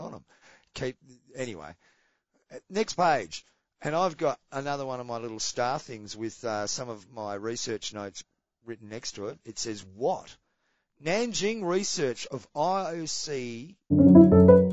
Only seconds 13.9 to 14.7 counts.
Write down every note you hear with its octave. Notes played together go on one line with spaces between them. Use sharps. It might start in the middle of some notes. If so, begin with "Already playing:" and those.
Already playing: F#2 D3
C#4
F#3
E4
F#2 A4
B4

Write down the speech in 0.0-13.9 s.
on him. Keep anyway. Uh, Next page, and I've got another one of my little star things with uh, some of my research notes written next to it. It says what Nanjing research of IOC